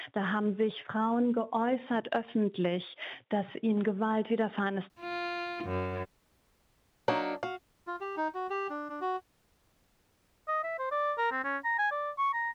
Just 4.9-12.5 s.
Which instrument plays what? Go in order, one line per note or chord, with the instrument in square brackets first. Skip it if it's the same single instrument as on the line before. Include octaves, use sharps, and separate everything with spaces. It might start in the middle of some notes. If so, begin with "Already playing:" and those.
[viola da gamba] F4
F#2
[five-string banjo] F#3 A#3 D#4 [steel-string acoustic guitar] D4 F#4
[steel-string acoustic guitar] F#4 [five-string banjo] F5
[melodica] F4
G4
D#4
F#4
G4
D4
D4
F#4
[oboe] D#5
E5
C5
D5
A#4
C4
C#4
A#5
G#5
D5
C#6
A#5